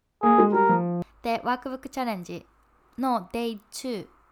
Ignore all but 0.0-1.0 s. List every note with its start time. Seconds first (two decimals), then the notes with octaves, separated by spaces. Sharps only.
0.23 A#3 G#4
0.38 G#3
0.53 G3 A#4
0.69 F3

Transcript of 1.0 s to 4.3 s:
でワークブックチャレンジ の Day2